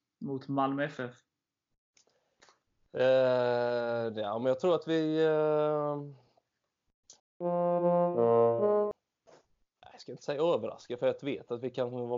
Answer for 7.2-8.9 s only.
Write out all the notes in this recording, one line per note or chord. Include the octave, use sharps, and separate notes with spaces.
F3
F3
A#2
G#3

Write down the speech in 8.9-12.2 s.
jag ska inte säga överraska för jag vet att vi kan vara